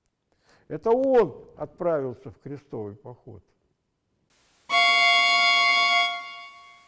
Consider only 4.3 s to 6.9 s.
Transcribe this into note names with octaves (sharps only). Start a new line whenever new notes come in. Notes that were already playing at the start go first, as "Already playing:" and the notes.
F5 C#6